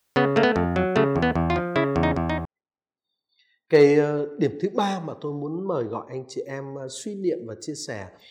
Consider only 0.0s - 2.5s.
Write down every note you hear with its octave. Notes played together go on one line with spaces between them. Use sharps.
C#3 B3
A3 A#3
B3
F2
F#3
C#3 A3
E2
B3
E2
F4
F3
C#3 E4
E2
D#4
E2
D#4